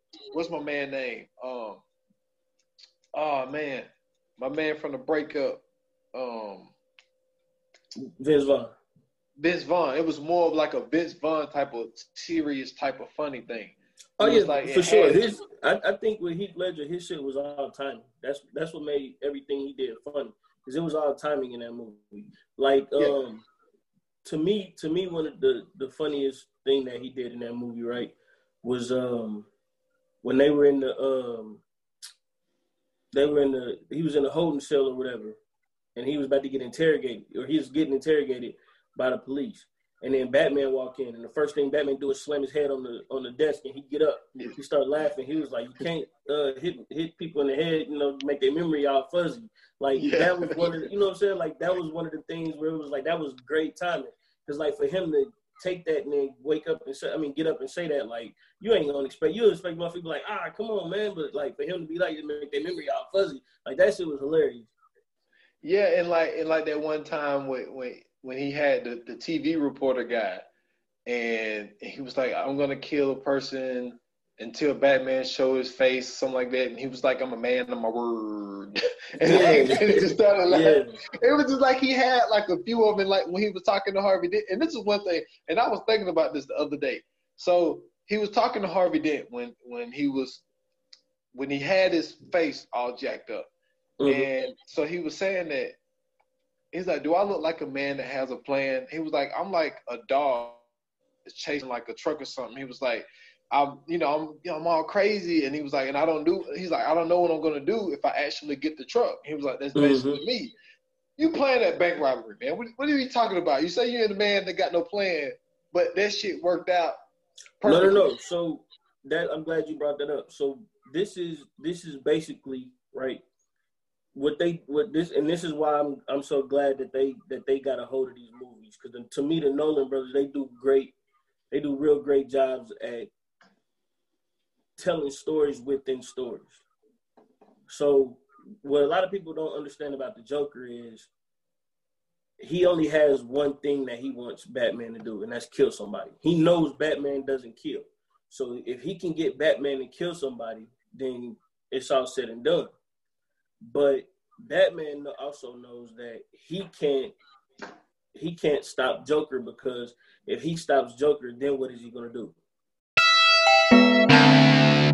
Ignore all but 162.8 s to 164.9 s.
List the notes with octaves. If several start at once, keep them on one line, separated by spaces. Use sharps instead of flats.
E5 F6
G5
G#3 B3 B4
D2 C4 A5